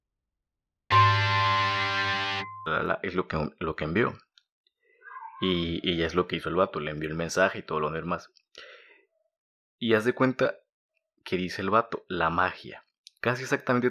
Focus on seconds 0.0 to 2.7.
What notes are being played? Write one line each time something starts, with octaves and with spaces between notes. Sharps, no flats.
G#2 G3 D4 C6